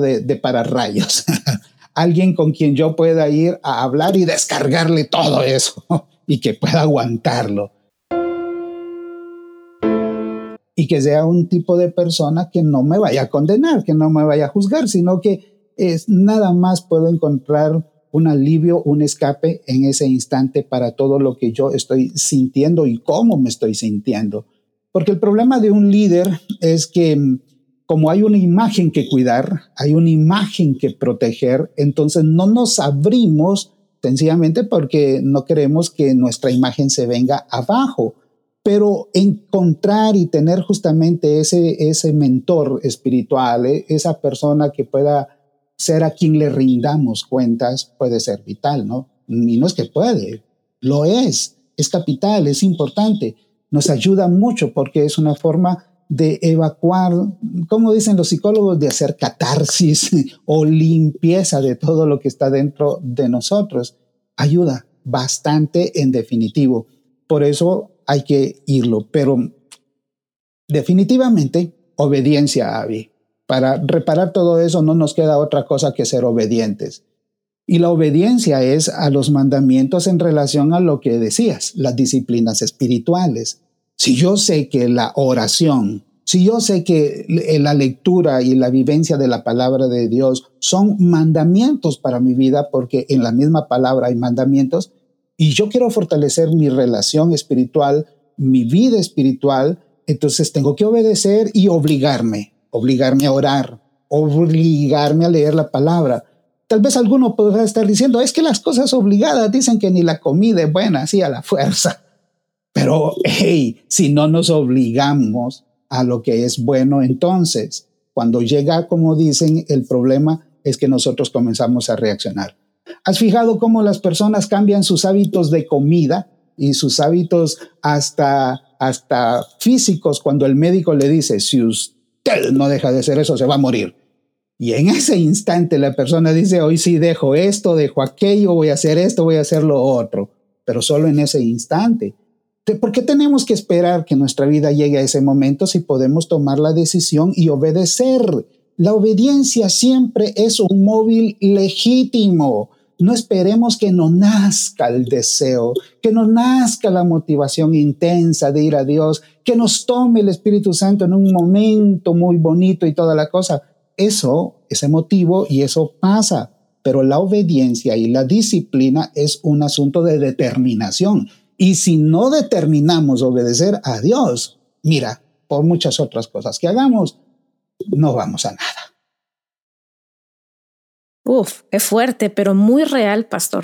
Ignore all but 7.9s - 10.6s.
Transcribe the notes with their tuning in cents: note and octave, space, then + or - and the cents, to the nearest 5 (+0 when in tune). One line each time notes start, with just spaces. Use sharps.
F4 -25 C5 +0
A3 +0 E4 +20 C5 +5